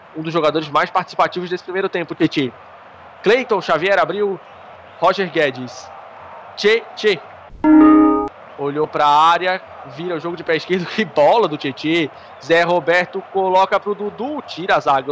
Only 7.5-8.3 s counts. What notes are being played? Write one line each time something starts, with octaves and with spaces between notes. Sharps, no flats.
D#4
C#4
G#4